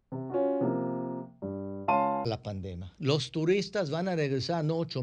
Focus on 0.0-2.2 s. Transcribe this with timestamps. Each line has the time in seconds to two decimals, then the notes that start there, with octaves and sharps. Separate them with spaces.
0.12 C3
0.30 C#4 F4 F#4
0.61 C3 F3 A#3
1.42 G2
1.88 C#2 C#4 F5 A5 C6 D#7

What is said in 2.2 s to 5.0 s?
la pandemia. Los turistas van a regresar, no 8